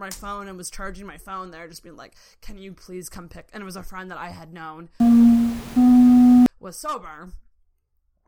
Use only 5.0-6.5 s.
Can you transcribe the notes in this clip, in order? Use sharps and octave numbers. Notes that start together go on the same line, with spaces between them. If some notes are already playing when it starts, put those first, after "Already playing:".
Already playing: A#3
B3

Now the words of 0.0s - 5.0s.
my phone and was charging my phone there, just being like, can you please come pick? And it was a friend that I had known